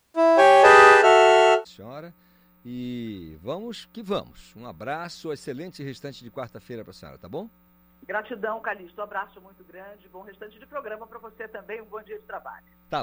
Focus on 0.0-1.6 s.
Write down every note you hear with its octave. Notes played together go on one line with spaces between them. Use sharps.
E4
G4 C#5 G5 G#5
G4 G#4 B4 D#5 G5 A5
F#4 A4 E5 F6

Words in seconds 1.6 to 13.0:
senhora. E vamos que vamos. Um abraço, excelente restante de quarta-feira para a senhora, tá bom? Gratidão, Calixto. Um abraço muito grande. Bom restante de programa para você também. Um bom dia de trabalho. Tá